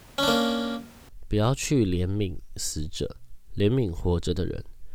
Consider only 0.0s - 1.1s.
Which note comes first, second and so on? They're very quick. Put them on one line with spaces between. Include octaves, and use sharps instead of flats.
C#4 D4 A#3